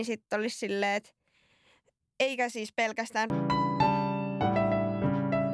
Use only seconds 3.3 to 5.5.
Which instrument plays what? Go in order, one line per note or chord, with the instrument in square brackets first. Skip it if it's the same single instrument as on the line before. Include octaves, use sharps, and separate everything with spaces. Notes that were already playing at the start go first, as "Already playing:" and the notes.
Already playing: [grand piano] C#3 E3 G3
B5
C#3 G3 A5
A2 G3 F#5
E5
E5
C#3 G3
E5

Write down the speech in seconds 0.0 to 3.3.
sitten olisi silleen, että eikä siis pelkästään